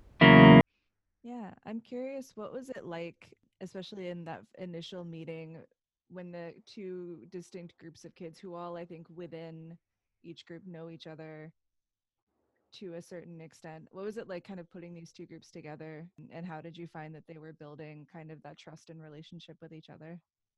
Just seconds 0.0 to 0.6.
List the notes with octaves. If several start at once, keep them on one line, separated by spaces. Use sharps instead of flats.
E2 C#3 F#3 A#3 E4